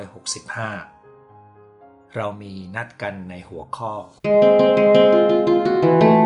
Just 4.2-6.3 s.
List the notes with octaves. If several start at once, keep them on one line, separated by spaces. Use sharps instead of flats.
G#3
C4
C4
G#3
C4
F4
F4
F4
F#4
E3
A3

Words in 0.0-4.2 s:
2565 เรามีนัดกันในหัวข้อ